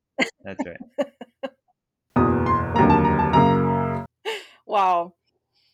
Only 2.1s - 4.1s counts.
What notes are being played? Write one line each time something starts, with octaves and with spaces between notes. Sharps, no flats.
F#1 E2 B2 D#6
C6
F1 D#2 D3 F#3 A#3 A#5
A5
A#5
A5
F#2 C#3 F#3 A#3 A#5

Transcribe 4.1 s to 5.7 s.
wow.